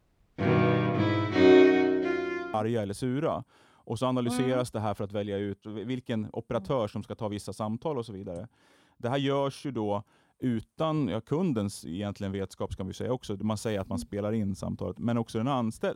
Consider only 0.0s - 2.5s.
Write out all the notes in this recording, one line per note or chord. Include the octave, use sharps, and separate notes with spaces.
G2 B2 D#3
G#2 E4
F#2 D#4 F#4
F4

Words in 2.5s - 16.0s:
arga eller sura. Och så analyseras mm. det här för att välja ut vilken operatör som ska ta vissa samtal och så vidare. Det här görs ju då utan ja, kundens egentligen vetskap, ska vi säga också. Man säger att man mm. spelar in samtalet, men också den, anställ